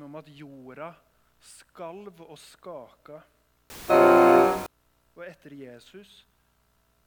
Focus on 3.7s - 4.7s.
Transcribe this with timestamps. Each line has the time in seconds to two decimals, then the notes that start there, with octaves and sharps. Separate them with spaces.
3.89 G2 C3 F#3 F4 D#5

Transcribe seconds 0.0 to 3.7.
vi om at jorda skalv og skaka.